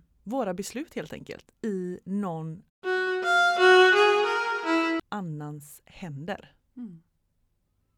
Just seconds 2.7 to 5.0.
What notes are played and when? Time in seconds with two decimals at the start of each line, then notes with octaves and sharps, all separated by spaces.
2.85 F#4
3.23 F5
3.59 F#4
3.94 G#4
4.25 A#4
4.65 E4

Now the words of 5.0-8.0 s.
annans händer. Mm.